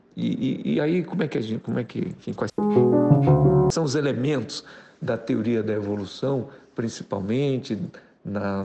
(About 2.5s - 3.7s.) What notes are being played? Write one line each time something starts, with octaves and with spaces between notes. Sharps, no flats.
G#3
B2
D4
C#3
D2
F#3